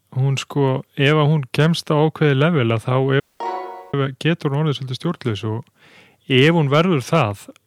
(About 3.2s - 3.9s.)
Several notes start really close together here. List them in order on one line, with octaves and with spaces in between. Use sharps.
A#4 F#4 B4 C#5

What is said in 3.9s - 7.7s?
getur hún orðið svolítið stjórnleis og ef hún verður það